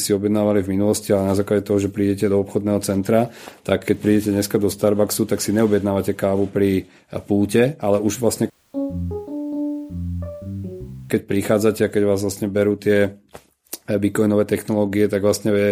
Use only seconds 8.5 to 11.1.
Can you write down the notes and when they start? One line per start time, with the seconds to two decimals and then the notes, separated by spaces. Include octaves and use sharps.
8.74 C#4
8.90 F2
9.11 G#4
9.27 D4
9.52 D4
9.90 F2
10.22 D5
10.42 G2
10.64 F#3
10.80 C2